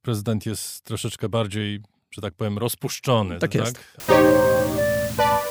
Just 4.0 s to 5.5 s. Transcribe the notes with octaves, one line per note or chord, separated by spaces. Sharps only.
E1 A1 D#4 G4 C5 C#5
D5
B4 D5 A5